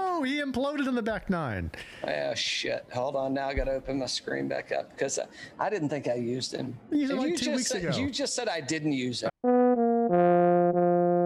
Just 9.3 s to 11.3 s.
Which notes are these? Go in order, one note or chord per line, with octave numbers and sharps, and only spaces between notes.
B3
A#3
F3
F3